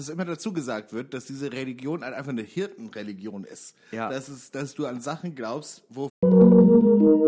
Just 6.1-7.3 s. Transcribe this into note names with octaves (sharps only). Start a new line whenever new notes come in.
F#3 B4
A#4
A#3 B4
A#4
G#3
G#3
D#4